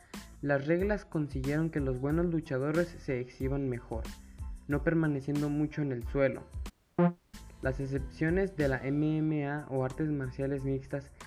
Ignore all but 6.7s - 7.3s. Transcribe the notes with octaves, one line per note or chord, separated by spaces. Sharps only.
F3